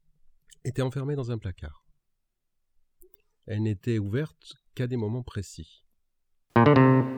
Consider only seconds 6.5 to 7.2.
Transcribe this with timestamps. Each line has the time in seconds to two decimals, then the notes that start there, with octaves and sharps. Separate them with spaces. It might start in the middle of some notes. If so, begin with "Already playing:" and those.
6.56 A#2
6.66 D3
6.76 C3